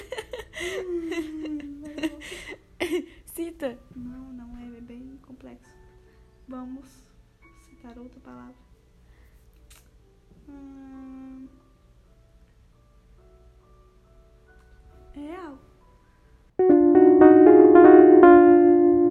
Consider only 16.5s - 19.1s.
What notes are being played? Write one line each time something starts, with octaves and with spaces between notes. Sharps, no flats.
F#4
D4 F4
D#4 F#4
D#4 F#4
F4 G#4
F4
D#4 F#4
D4 F4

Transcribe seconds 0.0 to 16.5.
Hum, cita. não, não, é bem complexo. Vamos citar outra palavra. Hum... É real.